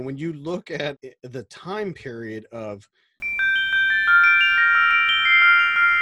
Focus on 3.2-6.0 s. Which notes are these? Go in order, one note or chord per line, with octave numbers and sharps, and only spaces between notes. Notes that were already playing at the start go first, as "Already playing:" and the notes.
D7
G6
G7
G6
A6
F6
D7
F7
A#6
E6
D7
G7
C7
F6
F7
F6